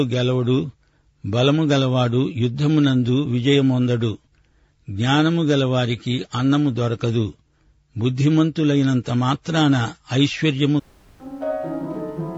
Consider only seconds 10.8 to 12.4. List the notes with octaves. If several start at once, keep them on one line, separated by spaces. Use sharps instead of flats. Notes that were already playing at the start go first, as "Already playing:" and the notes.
C4 C#4
C#5 D#5 F#5
E3 C#4 D#4
F3 F#3 B3 D#4 E4
D3 G#3 D#4 A4
F3 F#3 E4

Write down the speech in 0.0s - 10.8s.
గెలవడు బలము గలవాడు యుద్ధమునందు విజయమొందడు. జ్ఞానము గలవారికి అన్నము దొరకదు. బుద్ధిమంతులైనంత మాత్రాన ఐశ్వర్యము